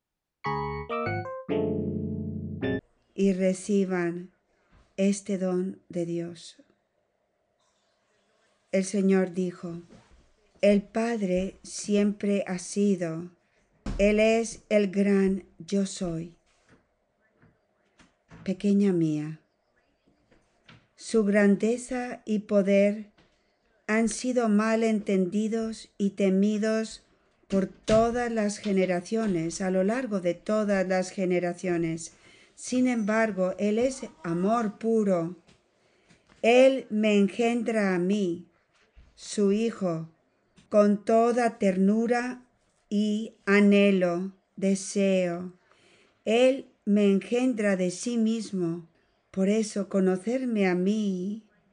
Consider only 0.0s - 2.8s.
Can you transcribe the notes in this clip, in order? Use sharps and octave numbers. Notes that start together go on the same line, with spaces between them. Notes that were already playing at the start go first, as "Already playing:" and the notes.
D2 G#4 A#5 B5 C#6 C#7
A#3 D#5 D6 E6
G#1 F3 F#5 C#7
C5
F#2 D3 F3 G#3 A3
A#1 F#2 C3 F#3 G#3 A6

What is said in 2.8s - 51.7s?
y reciban este don de Dios. El Señor dijo, el Padre siempre ha sido, Él es el gran yo soy. Pequeña mía, su grandeza y poder han sido mal entendidos y temidos por todas las generaciones, a lo largo de todas las generaciones. Sin embargo, Él es amor puro. Él me engendra a mí, su Hijo, con toda ternura y anhelo, deseo. Él me engendra de sí mismo. Por eso conocerme a mí